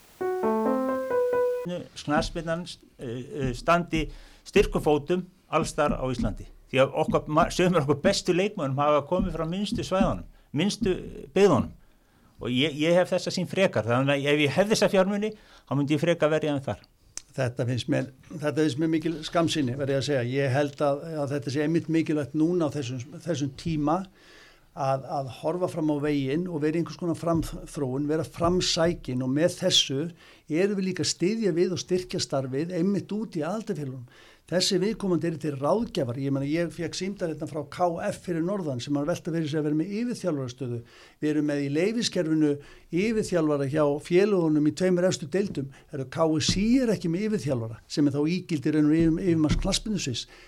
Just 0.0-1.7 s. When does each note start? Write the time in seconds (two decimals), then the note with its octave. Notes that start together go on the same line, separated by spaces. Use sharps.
0.21 F#4
0.43 A3
0.66 C4
0.89 C5
1.10 B4
1.33 B4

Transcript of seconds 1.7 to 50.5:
knaspinnan uh, standi styrkufótum allstar á Íslandi. Því að okkar, sögumir okkur bestu leikmönum hafa komið frá minnstu svæðunum minnstu byggðunum. Og ég, ég hef þessa sín frekar þannig að ef ég hef þessa fjármunni þá myndi ég freka verið en þar. Þetta finnst mér, þetta finnst mér mikil skamsinni verið að segja, ég held að, að þetta sé einmitt mikilvægt núna á þessum, þessum tíma að, að horfa fram á veginn og vera einhvers konar framþróun, vera framsækin og með þessu erum við líka stiðja við og styrkja starfið einmitt út í aðaldafélunum. Þessi viðkomandi er til ráðgjafar, ég ég fekk símdar hérna frá KF fyrir Norðan sem har velta verið að vera með yfirþjálfarastöðu. Við erum með í leifiskerfinu yfirþjálfara hjá félagunum í tveimur efstu deildum. KSI er ekki með yfirþjálfara sem er þá ígildir ennum yfirmanns klaspinusvis.